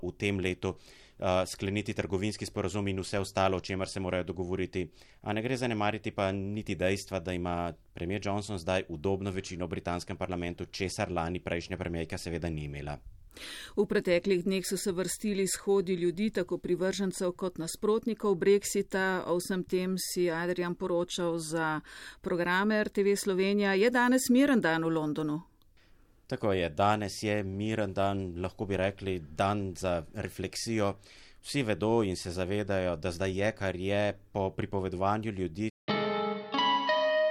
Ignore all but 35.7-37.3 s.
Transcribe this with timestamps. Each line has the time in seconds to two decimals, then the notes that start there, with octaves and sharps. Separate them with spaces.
35.89 G#3 A4
36.54 C#4 B5
36.89 D#5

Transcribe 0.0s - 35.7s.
v tem letu uh, skleniti trgovinski sporazum in vse ostalo, o čemer se morajo dogovoriti. A ne gre zanemariti pa niti dejstva, da ima premijer Johnson zdaj udobno večino v britanskem parlamentu, česar lani prejšnja premijejka seveda ni imela. V preteklih dneh so se vrstili shodi ljudi, tako privržencev kot nasprotnikov Brexita. O vsem tem si Adrian poročal za programe RTV Slovenija. Je danes miren dan v Londonu? Tako je, danes je miren dan, lahko bi rekli dan za refleksijo. Vsi vedo in se zavedajo, da zdaj je, kar je, po pripovedovanju ljudi